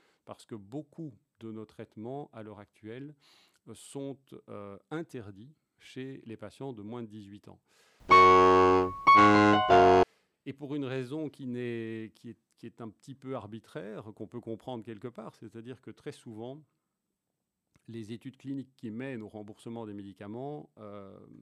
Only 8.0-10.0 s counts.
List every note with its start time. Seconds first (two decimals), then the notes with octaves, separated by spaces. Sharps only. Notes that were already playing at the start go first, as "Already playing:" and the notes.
8.10 F#2 C#6
9.07 C#6
9.16 G#2 C6
9.35 C6
9.53 F#5
9.70 F#2 F5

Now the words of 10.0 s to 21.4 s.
Et pour une raison qui, est, un petit peu arbitraire, qu'on peut comprendre quelque part, c'est-à-dire que très souvent, les études cliniques qui mènent au remboursement des médicaments euh,